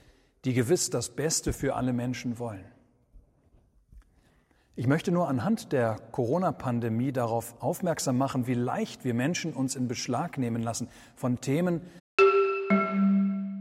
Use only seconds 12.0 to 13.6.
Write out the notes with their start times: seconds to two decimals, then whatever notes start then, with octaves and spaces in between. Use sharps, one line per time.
12.19 G4
12.70 G3